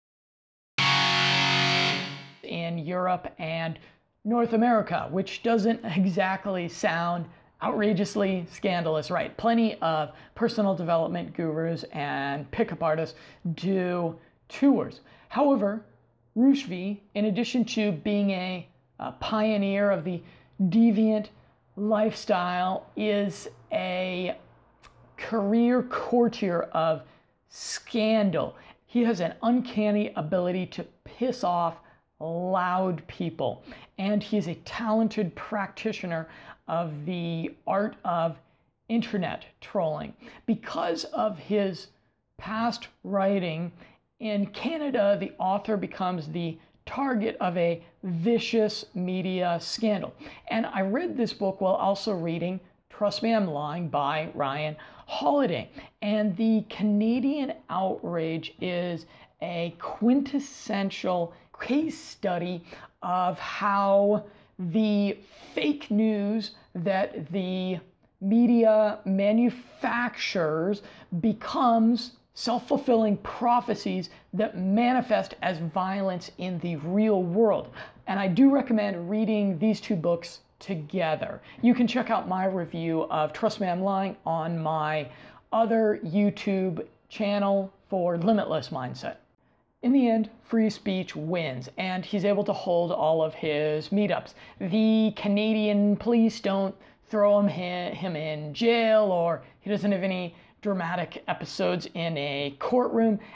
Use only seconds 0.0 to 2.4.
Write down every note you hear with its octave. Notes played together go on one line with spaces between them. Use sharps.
C#3 F#3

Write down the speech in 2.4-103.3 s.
in Europe and North America, which doesn't exactly sound outrageously scandalous, right? Plenty of personal development gurus and pickup artists do tours. However, Roosh V, in addition to being a, a pioneer of the deviant lifestyle, is a career courtier of scandal. He has an uncanny ability to piss off loud people, and he's a talented practitioner of the art of internet trolling. Because of his past writing, in Canada, the author becomes the target of a vicious media scandal. And I read this book while also reading Trust Me, I'm Lying by Ryan Holiday. And the Canadian outrage is a quintessential case study of how the fake news that the media manufactures becomes self fulfilling prophecies that manifest as violence in the real world. And I do recommend reading these two books together. You can check out my review of Trust Me I'm Lying on my other YouTube channel for Limitless Mindset. In the end, free speech wins, and he's able to hold all of his meetups. The Canadian police don't throw him, him in jail, or he doesn't have any dramatic episodes in a courtroom.